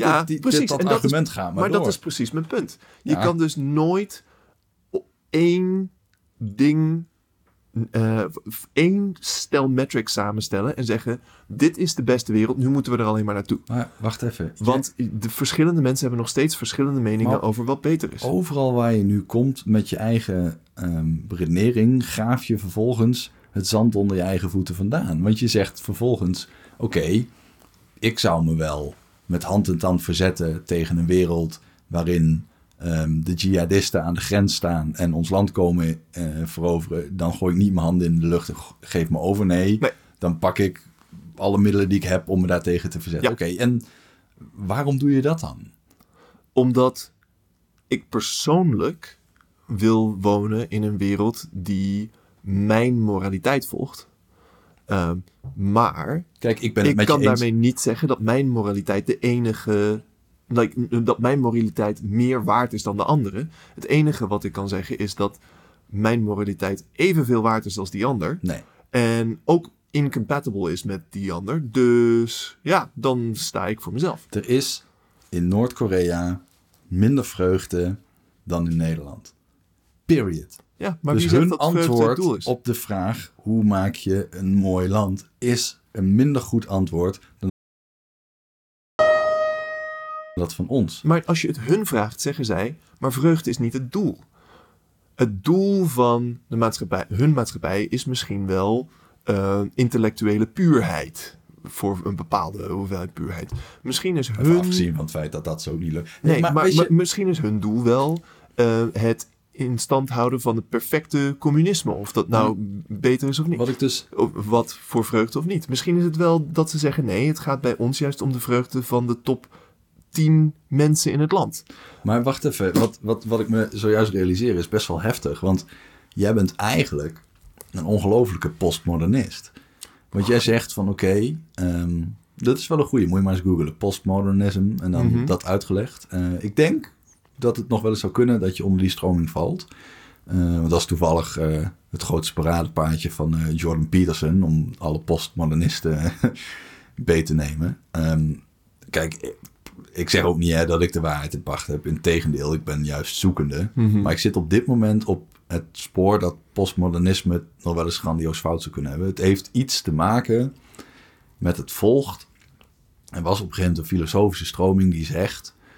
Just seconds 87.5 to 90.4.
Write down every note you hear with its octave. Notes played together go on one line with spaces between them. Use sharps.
D#5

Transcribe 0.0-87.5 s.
Ja, die- precies. Dit, dat En dat argument is- gaat maar, Maar door. dat is precies mijn punt. Je Ja. kan dus nooit één ding, f- één stel metrics samenstellen en zeggen: dit is de beste wereld, nu moeten we er alleen maar naartoe. Maar wacht even. Want de verschillende mensen hebben nog steeds verschillende meningen Maar- over wat beter is. Overal waar je nu komt met je eigen ehm redenering, graaf je vervolgens het zand onder je eigen voeten vandaan. Want je zegt vervolgens: oké, ik zou me wel met hand en tand verzetten tegen een wereld waarin ehm, de jihadisten aan de grens staan en ons land komen eh, veroveren. Dan gooi ik niet mijn handen in de lucht en geef me over. Nee, Nee. dan pak ik alle middelen die ik heb om me daartegen te verzetten. Ja. Oké, en waarom doe je dat dan? Omdat ik persoonlijk wil wonen in een wereld die mijn moraliteit volgt. Ehm, maar Kijk, ik ben ik kan daarmee niet zeggen dat mijn moraliteit de enige. Like, dat mijn moraliteit meer waard is dan de andere. Het enige wat ik kan zeggen is dat mijn moraliteit evenveel waard is als die ander. Nee. En ook incompatible is met die ander. Dus ja, dan sta ik voor mezelf. Er is in Noord-Korea minder vreugde dan in Nederland. Period. Ja, maar dus wie zegt hun dat antwoord doel is? op de vraag hoe maak je een mooi land is een minder goed antwoord dan